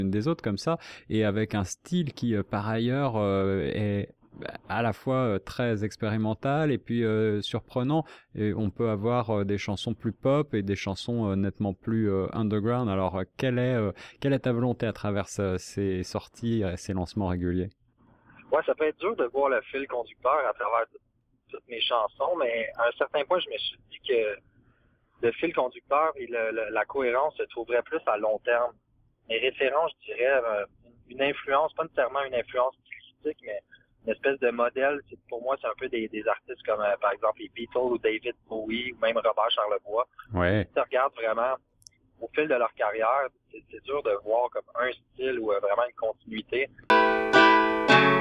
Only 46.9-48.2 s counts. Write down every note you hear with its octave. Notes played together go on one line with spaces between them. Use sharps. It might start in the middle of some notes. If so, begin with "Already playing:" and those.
Already playing: A3 E4 G4 B4
A3 E4 G4 B4
C#3 F#3 A3 C#4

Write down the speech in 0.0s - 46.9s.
unes des autres, comme ça, et avec un style qui, par ailleurs, est à la fois très expérimental et puis euh, surprenant. Et on peut avoir des chansons plus pop et des chansons nettement plus underground. Alors, quelle est quelle est ta volonté à travers ces sorties, et ces lancements réguliers? Ouais, ça peut être dur de voir le fil conducteur à travers toutes mes chansons, mais à un certain point, je me suis dit que le fil conducteur et le, le, la cohérence se trouveraient plus à long terme. Mes références, je dirais, une influence, pas nécessairement une influence stylistique, mais une espèce de modèle. Pour moi, c'est un peu des, des artistes comme, euh, par exemple, les Beatles ou David Bowie ou même Robert Charlebois. Ouais. Si tu regardes vraiment au fil de leur carrière, c'est dur de voir comme un style ou vraiment une continuité.